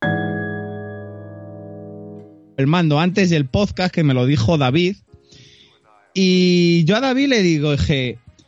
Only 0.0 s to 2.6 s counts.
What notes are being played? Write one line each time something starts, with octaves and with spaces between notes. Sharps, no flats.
G#2 E3 D5 F#5 G#6